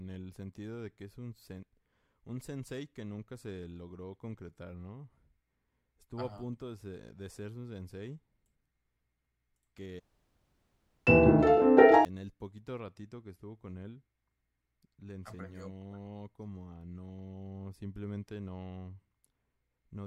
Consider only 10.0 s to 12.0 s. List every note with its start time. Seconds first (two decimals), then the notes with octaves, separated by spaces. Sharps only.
11.07 D#2 E3 B4 E7
11.25 D2 D#3
11.43 A4 F5
11.57 C4 D4 A4
11.77 A4 A#4 E5 G5
11.90 D#4 F5 G#5 A#5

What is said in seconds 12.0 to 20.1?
en el poquito ratito que estuvo con él, le aprendió. enseñó como a no, simplemente no, no